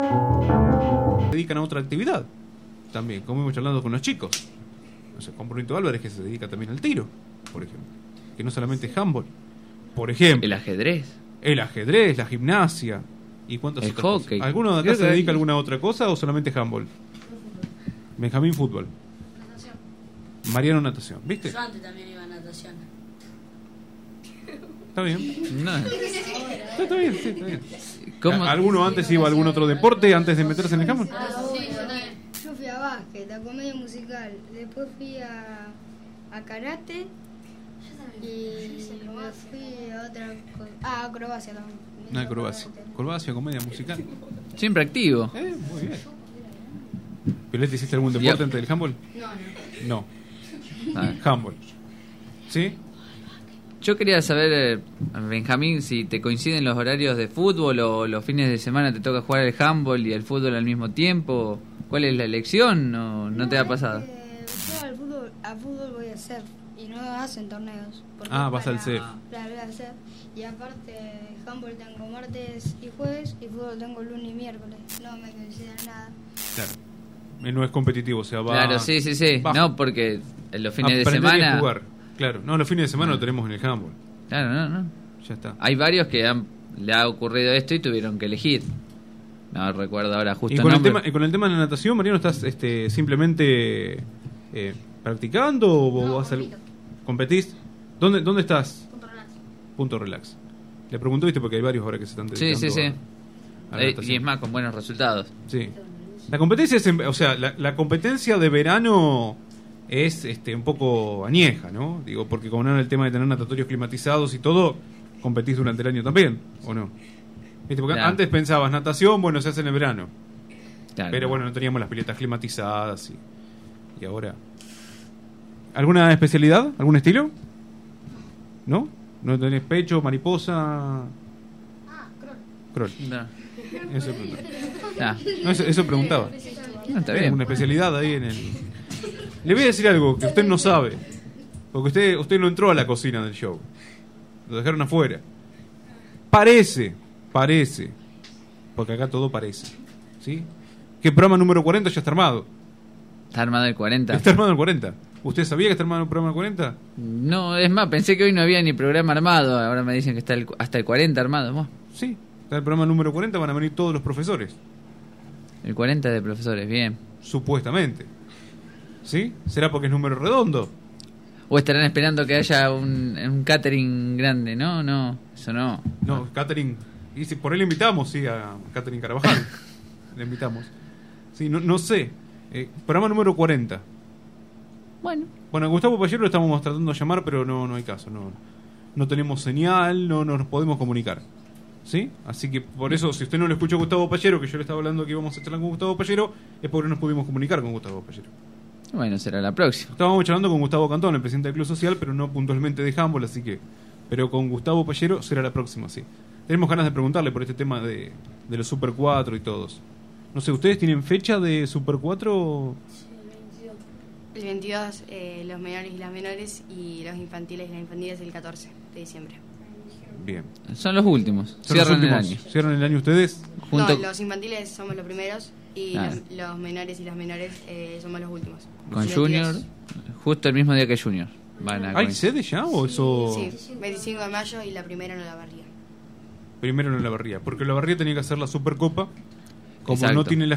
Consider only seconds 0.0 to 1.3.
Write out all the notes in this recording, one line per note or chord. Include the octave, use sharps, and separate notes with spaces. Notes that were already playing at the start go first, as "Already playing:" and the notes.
Already playing: C#4
B2
E1
D2
C4
B2
G2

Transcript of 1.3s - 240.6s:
dedican a otra actividad. También, como hemos hablando con los chicos. No sé, con Brunito Álvarez que se dedica también al tiro, por ejemplo. Que no solamente es handball. Por ejemplo. El ajedrez. El ajedrez, la gimnasia. ¿Y cuántas El otras hockey. cosas? ¿Alguno de acá Creo se dedica a alguna otra cosa o solamente handball? Benjamín fútbol. Mariano natación, ¿viste? Yo antes también iba a natación. Está bien. No. Está, está bien, sí, está bien. ¿Cómo? ¿Alguno antes iba a algún otro deporte antes de meterse en el handball? Ah, sí, yo también. Yo fui a básquet, a comedia musical. Después fui a, a karate. Y me fui a otra cosa. Ah, acrobacia también. Una acrobacia. Acrobacia, comedia musical. Siempre activo. Eh, muy bien. ¿Violeta hiciste algún deporte antes del handball? No, no. No. Ah. Handball. ¿Sí? Yo quería saber, eh, Benjamín, si te coinciden los horarios de fútbol o los fines de semana te toca jugar el handball y el fútbol al mismo tiempo. ¿Cuál es la elección? ¿No, no te ha pasado? Eh, yo al fútbol, a fútbol voy a hacer. Y no hacen torneos. porque Ah, vas al CEF. Claro, voy a hacer. Y aparte, handball tengo martes y jueves. Y fútbol tengo lunes y miércoles. No me coinciden nada. Claro. No es competitivo, o sea, va. Claro, sí, sí, sí. bajo. No, porque los fines de y semana... jugar. Claro, no, los fines de semana Ah. lo tenemos en el handball. Claro, no, no. Ya está. Hay varios que han, le ha ocurrido esto y tuvieron que elegir. No recuerdo ahora justo Y con el, tema, y con el tema de la natación, Mariano, ¿estás este, simplemente eh, practicando o vas a competís? ¿Dónde, ¿Dónde estás? Punto relax. Le pregunto, viste, porque hay varios ahora que se están Sí, dedicando sí, sí. a- a la Eh, natación. y es más, con buenos resultados. Sí. La competencia es, o sea, la, la competencia de verano es este un poco añeja, ¿no? Digo, porque como no era el tema de tener natatorios climatizados y todo, competís durante el año también, ¿o no? ¿Viste? Porque Claro. antes pensabas, natación, bueno, se hace en el verano. Claro. Pero bueno, no teníamos las piletas climatizadas y, y ahora. ¿Alguna especialidad? ¿Algún estilo? ¿No? ¿No tenés pecho, mariposa? Crawl. No. Eso preguntaba. Ah. No, eso, eso preguntaba. No, está ¿Hay bien. Una especialidad ahí en el. Le voy a decir algo que usted no sabe. Porque usted, usted no entró a la cocina del show. Lo dejaron afuera. Parece, parece. Porque acá todo parece. ¿Sí? Que el programa número 40 ya está armado. Está armado el 40. Está armado el 40. ¿Usted sabía que está armado el programa 40? No, es más, pensé que hoy no había ni programa armado. Ahora me dicen que está el- hasta el 40 armado. Vos. Sí. Está el programa número 40, van a venir todos los profesores. El 40 de profesores, bien. Supuestamente. ¿Sí? ¿Será porque es número redondo? O estarán esperando que haya un, un catering grande, ¿no? No, eso no. No, Catherine. Y si por él le invitamos, sí, a Catherine Carvajal. le invitamos. Sí, no, no sé. Eh, programa número 40. Bueno. Bueno, a Gustavo Payero lo estamos tratando de llamar, pero no, no hay caso. No, no tenemos señal, no, no nos podemos comunicar. ¿Sí? Así que por eso, si usted no lo escuchó a Gustavo Payero, que yo le estaba hablando que íbamos a charlar con Gustavo Payero, es porque no nos pudimos comunicar con Gustavo Payero. Bueno, será la próxima. Estábamos charlando con Gustavo Cantón, el presidente del Club Social, pero no puntualmente de Humboldt, así que. Pero con Gustavo Payero será la próxima, sí. Tenemos ganas de preguntarle por este tema de, de los Super 4 y todos. No sé, ¿ustedes tienen fecha de Super 4? El 22 eh, los menores y las menores y los infantiles y las infantiles el 14 de diciembre. Bien. Son los últimos. Son los Cierran el últimos. año. ¿Cierran el año ustedes? Junto No, los infantiles somos los primeros y Ah. los, los menores y las menores eh, somos los últimos. con Los Junior, 22. justo el mismo día que Junior. Van a ¿Hay sede ya o eso? Sí, 25 de mayo y la primera no la barría. Primero en la barría. Porque la barría tenía que hacer la Supercopa. Como Exacto. no tiene la